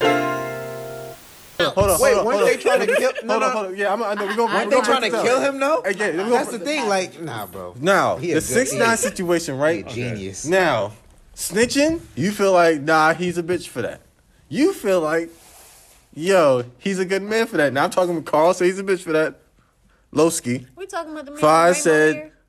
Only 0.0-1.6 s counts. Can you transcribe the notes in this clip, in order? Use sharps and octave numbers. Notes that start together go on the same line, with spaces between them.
C3 A#3 D4 F4 A4 C5 E5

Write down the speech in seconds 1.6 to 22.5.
on, out. hold on. Wait, hold on, weren't hold they on. trying to kill? No, Hold no. on, hold on. Yeah, I'm. I know we're gonna. Aren't we're they trying to kill him though? Hey, yeah, we're gonna That's break- the thing. Like, nah, bro. Now, He a the good- six he nine a- situation, He a right? genius. Now, snitching, you feel like nah, he's a bitch for that. You feel like, yo, he's a good man for that. Now I'm talking with Carl, so he's a bitch for that. Lowski, We talking about the man Five with said, rainbow